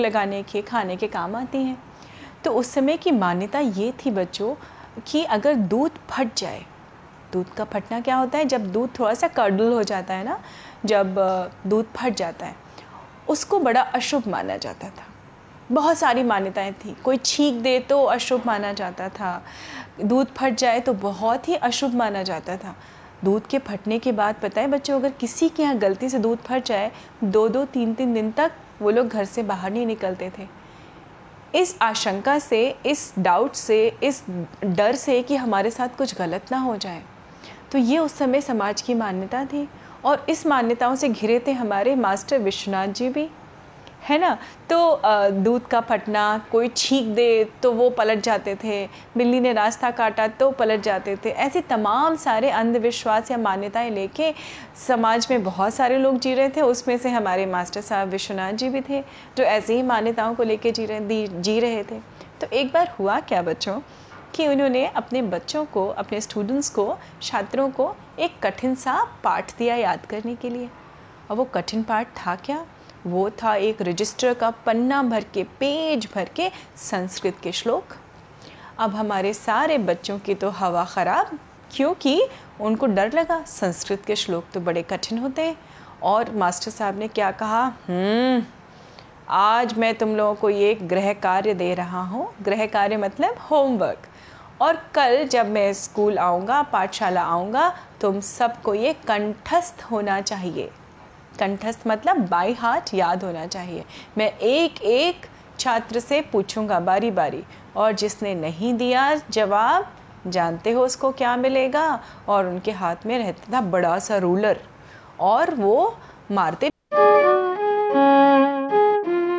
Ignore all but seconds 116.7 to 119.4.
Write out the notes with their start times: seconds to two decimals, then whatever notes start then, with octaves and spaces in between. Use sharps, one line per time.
116.94 G#4 D5
117.25 F#4
117.59 G#4
117.92 C#4
118.70 G#4
119.06 F4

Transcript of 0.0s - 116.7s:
लगाने के, खाने के काम आती हैं। तो उस समय की मान्यता ये थी बच्चों कि अगर दूध फट जाए, दूध का फटना क्या होता है? जब दूध थोड़ा सा कर्डल हो जाता है ना, जब दूध फट जाता है, उसको बड़ा अशुभ माना जाता था। बहुत सारी मान्यताएँ थी। कोई छींक दे तो अशुभ माना जाता था। दूध फट जाए तो बहुत ही अशुभ माना जाता था। दूध के फटने के बाद पता है बच्चों, अगर किसी के यहाँ गलती से दूध फट जाए, दो दो तीन तीन दिन तक वो लोग घर से बाहर नहीं निकलते थे। इस आशंका से, इस डाउट से, इस डर से कि हमारे साथ कुछ गलत ना हो जाए। तो ये उस समय समाज की मान्यता थी और इस मान्यताओं से घिरे थे हमारे मास्टर विश्वनाथ जी भी। है ना? तो दूध का फटना, कोई छींक दे तो वो पलट जाते थे। बिल्ली ने रास्ता काटा तो पलट जाते थे। ऐसे तमाम सारे अंधविश्वास या मान्यताएँ लेके समाज में बहुत सारे लोग जी रहे थे। उसमें से हमारे मास्टर साहब विश्वनाथ जी भी थे, जो ऐसी ही मान्यताओं को लेके जी रहे जी रहे थे। तो एक बार हुआ क्या बच्चों? कि उन्होंने अपने बच्चों को, अपने स्टूडेंट्स को, छात्रों को एक कठिन सा पाठ दिया याद करने के लिए। और वो कठिन पाठ था क्या? वो था एक रजिस्टर का पन्ना भर के पेज भर के संस्कृत के श्लोक। अब हमारे सारे बच्चों की तो हवा ख़राब क्योंकि उनको डर लगा। संस्कृत के श्लोक तो बड़े कठिन होते हैं। और मास्टर साहब ने क्या कहा? हम्म, आज मैं तुम लोगों को ये गृह कार्य दे रहा हूँ। गृह कार्य मतलब होमवर्क और कल जब मैं स्कूल आऊँगा पाठशाला आऊँगा तुम सबको ये कंठस्थ होना चाहिए। कंठस्थ मतलब बाई हार्ट याद होना चाहिए। मैं एक एक छात्र से पूछूँगा, बारी बारी। और जिसने नहीं दिया जवाब, जानते हो उसको क्या मिलेगा? और उनके हाथ में रहता था बड़ा सा रूलर और वो मारते